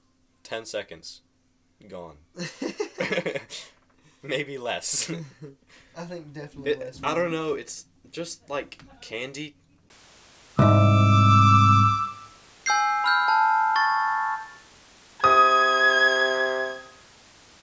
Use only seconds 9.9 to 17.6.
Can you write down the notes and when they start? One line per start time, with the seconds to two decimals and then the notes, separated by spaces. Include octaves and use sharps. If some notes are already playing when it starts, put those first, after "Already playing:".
10.59 C2 G#2 D6 E6
12.66 G#5 E6 G6 C7
13.04 B5 F6 G6
13.28 A5
13.76 C#6 A6
15.24 C3 D#6 G#6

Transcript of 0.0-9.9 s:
Ten seconds, gone. Maybe less. I think definitely It, less. I don't know. It's just like candy,